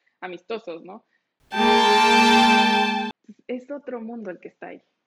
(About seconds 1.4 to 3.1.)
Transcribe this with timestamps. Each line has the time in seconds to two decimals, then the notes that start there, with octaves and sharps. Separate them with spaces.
1.54 G#3 A#3 G5 A5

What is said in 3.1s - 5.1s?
es otro mundo el que está ahí.